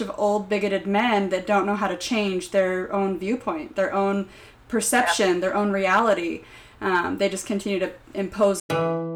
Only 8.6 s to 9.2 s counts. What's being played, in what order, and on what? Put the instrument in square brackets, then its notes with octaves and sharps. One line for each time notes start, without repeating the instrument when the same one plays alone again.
[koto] E3